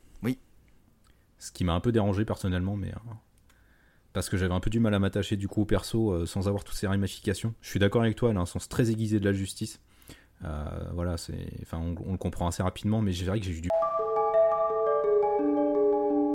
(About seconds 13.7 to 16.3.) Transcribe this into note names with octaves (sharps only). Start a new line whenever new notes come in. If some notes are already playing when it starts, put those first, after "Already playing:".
Already playing: E5 G#5
D6
A4
G#5
E5
D6
A4
D5
G#4
G#5
D4
D5
G#4
G#5
D4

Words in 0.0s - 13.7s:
Oui. Ce qui m'a un peu dérangé personnellement, mais. Euh, parce que j'avais un peu du mal à m'attacher du coup au perso euh, sans avoir toutes ces ramifications. Je suis d'accord avec toi, elle a un sens très aiguisé de la justice. Voilà, c'est, enfin, on, le comprend assez rapidement, mais j'ai vrai que j'ai eu du